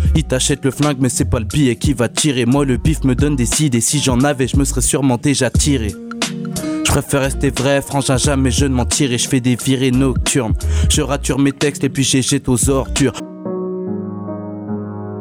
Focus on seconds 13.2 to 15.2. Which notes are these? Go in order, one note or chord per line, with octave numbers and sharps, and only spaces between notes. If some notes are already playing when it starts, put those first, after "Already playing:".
Already playing: F#3 D#4
F#3
G#2
D#4
G#2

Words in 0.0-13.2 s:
Il t'achète le flingue, mais c'est pas le billet qui va tirer. Moi, le bif me donne des et si j'en avais, je me serais sûrement déjà tiré. Je préfère rester vrai, frangin, jamais je ne mentirai. Je fais des virées nocturnes. Je rature mes textes et puis j'ai jette aux ordures.